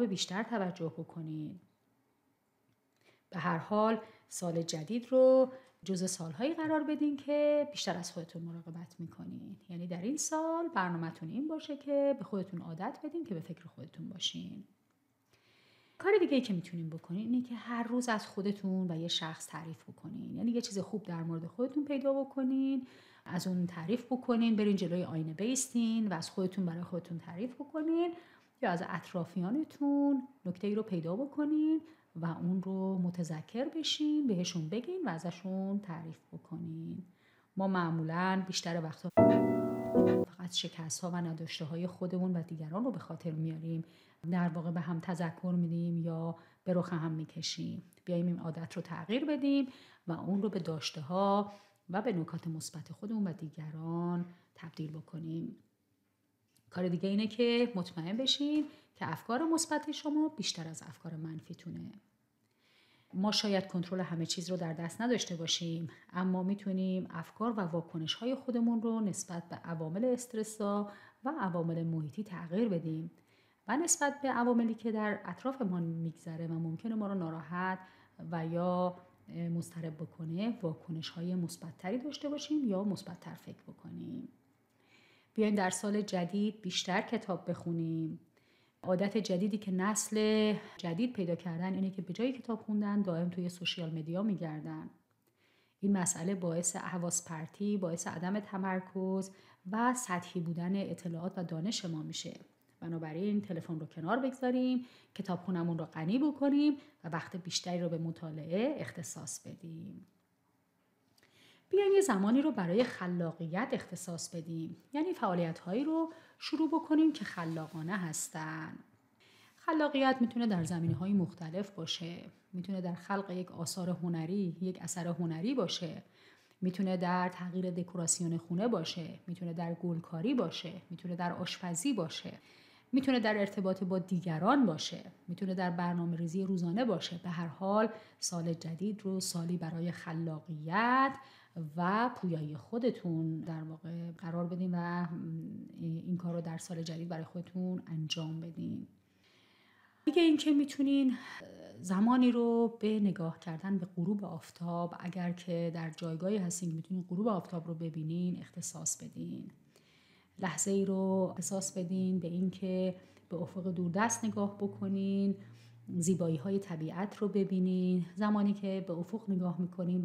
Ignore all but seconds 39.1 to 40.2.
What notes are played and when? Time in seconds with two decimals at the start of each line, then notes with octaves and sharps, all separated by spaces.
39.17 B2 G3 A#3 D4 E5
39.95 A2 F#3 B3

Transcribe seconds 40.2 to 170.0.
فقط شکست ها و نداشته های خودمون و دیگران رو به خاطر میاریم. در واقع به هم تذکر میدیم یا به رخ هم می‌کشیم. بیایم این عادت رو تغییر بدیم و اون رو به داشته ها و به نکات مثبت خودمون و دیگران تبدیل بکنیم. کار دیگه اینه که مطمئن بشین که افکار مثبت شما بیشتر از افکار منفیتونه. ما شاید کنترل همه چیز رو در دست نداشته باشیم اما می‌تونیم افکار و واکنش های خودمون رو نسبت به عوامل استرسا و عوامل محیطی تغییر بدیم. و نسبت به عواملی که در اطرافمان میگذره و ممکنه ما رو ناراحت و یا مضطرب بکنه واکنش های مثبتتری داشته باشیم یا مثبتتر فکر بکنیم. بیایم در سال جدید بیشتر کتاب بخونیم. عادت جدیدی که نسل جدید پیدا کردن اینه که به جای کتاب خوندن دائم توی سوشیال مدیا میگردن. این مسئله باعث حواس پرتی، باعث عدم تمرکز و سطحی بودن اطلاعات و دانش ما میشه. بنابراین تلفن رو کنار بگذاریم، کتاب خونمون رو غنی بکنیم و وقت بیشتری رو به مطالعه اختصاص بدیم. بیایم یه زمانی رو برای خلاقیت اختصاص بدیم. یعنی فعالیت هایی رو شروع بکنیم که خلاقانه هستن. خلاقیت می‌تونه در زمینه های مختلف باشه. می‌تونه در خلق یک آثار هنری یک اثر هنری باشه. می‌تونه در تغییر دکوراسیون خونه باشه. می‌تونه در گلکاری باشه. می‌تونه در آشپزی باشه. می‌تونه در ارتباط با دیگران باشه می‌تونه در برنامه ریزی روزانه باشه. به هر حال سال جدید رو سالی برای خلاقیت و پویایی خودتون در واقع قرار بدین و این کار رو در سال جدید برای خودتون انجام بدین. دیگه اینکه می‌تونین زمانی رو به نگاه کردن به غروب آفتاب اگر که در جایگاهی هستین می‌تونین غروب آفتاب رو ببینین اختصاص بدین. لحظه ای رو احساس بدین به اینکه به افق دوردست نگاه بکنین زیبایی های طبیعت رو ببینین. زمانی که به افق نگاه می‌کنین